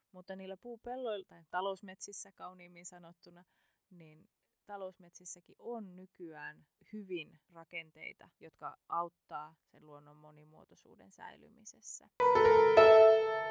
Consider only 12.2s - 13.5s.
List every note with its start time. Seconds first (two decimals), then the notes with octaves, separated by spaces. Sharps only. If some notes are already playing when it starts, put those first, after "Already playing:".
Already playing: A#4 B4
12.35 A4
12.45 A#4
12.77 A4 E5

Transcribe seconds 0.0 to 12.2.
Mutta niillä puupelloilla tai talousmetsissä kauniimmin sanottuna, niin talousmetsissäkin on nykyään hyvin rakenteita, jotka auttaa sen luonnon monimuotoisuuden säilymisessä.